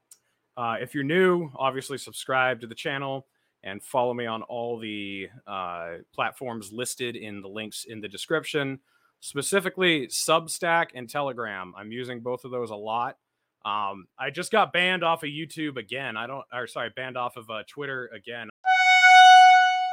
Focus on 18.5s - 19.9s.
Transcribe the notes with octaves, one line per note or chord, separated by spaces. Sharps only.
F#5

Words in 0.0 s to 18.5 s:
Uh, if you're new, obviously subscribe to the channel and follow me on all the uh, platforms listed in the links in the description, specifically Substack and Telegram. I'm using both of those a lot. Um, I just got banned off of YouTube again. I don't, or sorry, banned off of uh, Twitter again.